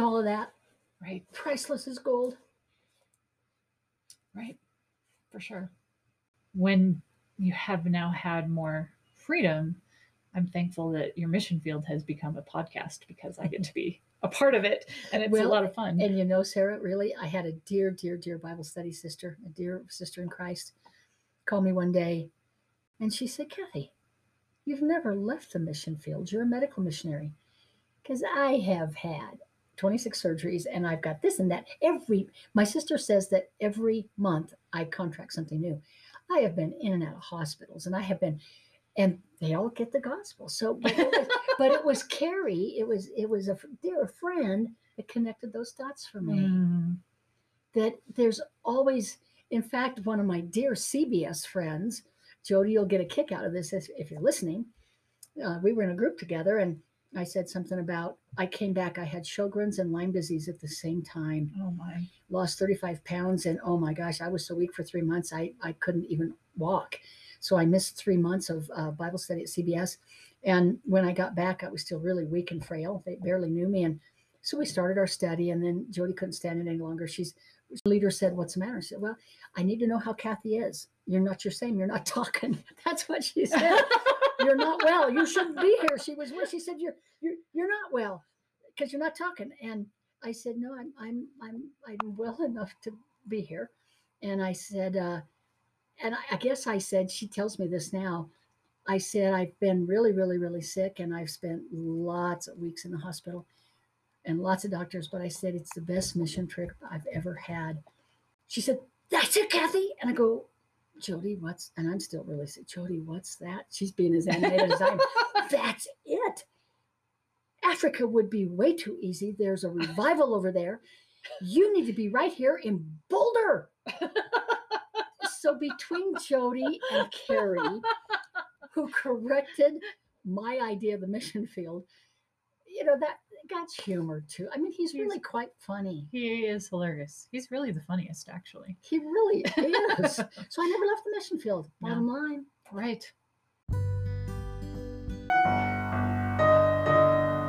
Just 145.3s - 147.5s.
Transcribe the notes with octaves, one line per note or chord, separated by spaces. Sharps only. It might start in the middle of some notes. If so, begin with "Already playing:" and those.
Already playing: F#5
G1
G1
D3 D#5
D3 D#5